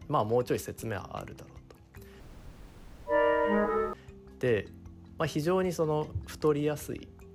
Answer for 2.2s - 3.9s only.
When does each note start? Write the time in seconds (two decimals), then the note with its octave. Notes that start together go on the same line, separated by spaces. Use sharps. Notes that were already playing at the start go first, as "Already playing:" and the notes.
3.08 D#4 A#4 D5 B5
3.46 G#3
3.66 F#4 A4 D#6